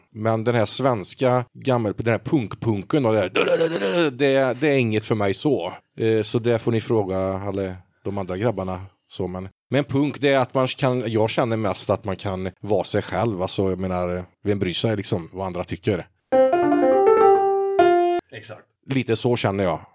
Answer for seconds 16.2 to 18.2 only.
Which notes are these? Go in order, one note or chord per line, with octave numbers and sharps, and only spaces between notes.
C4
F4
D4
F4
C4
G4
A4
A4
G4
G4
F4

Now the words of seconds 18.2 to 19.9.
Exakt. Lite så känner jag.